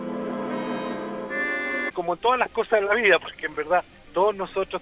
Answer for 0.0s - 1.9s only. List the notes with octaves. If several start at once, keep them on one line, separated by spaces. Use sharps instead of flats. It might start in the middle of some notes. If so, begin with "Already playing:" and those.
Already playing: D3 F3 G#3 B3 E4
D#4
G3 C4 D4 F4 G#4 C#5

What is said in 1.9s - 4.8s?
como todas las cosas de la vida, porque en verdad todos nosotros